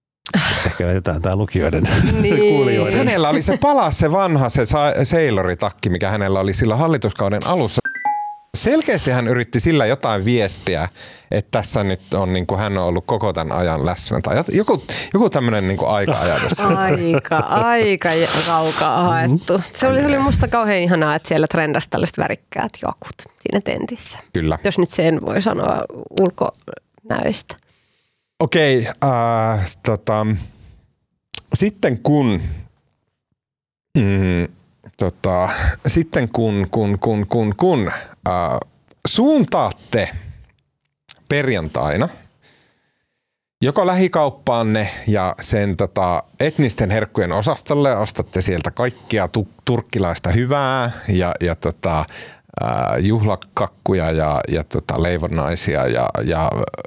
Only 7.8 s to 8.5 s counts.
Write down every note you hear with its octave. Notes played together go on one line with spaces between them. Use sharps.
G6
B6
G#5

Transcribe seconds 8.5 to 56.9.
Selkeästi hän yritti sillä jotain viestiä, että tässä nyt on niin kuin hän on ollut koko tämän ajan läsnä. Tai joku, joku tämmöinen niin aika-ajatus. Aika, aika kaukaa haettu. Se oli, se oli musta kauhean ihanaa, että siellä trendasi tällaiset värikkäät jokut siinä tentissä. Kyllä. Jos nyt sen voi sanoa ulkonäöistä. Okei, äh, tota, sitten kun, mm, tota, sitten kun, kun, kun, kun, kun äh, suuntaatte perjantaina joko lähikauppaanne ja sen tota, etnisten herkkujen osastolle ostatte sieltä kaikkia tu- turkkilaista hyvää ja, ja tota, ää, juhlakakkuja ja, ja tota, leivonnaisia ja, ja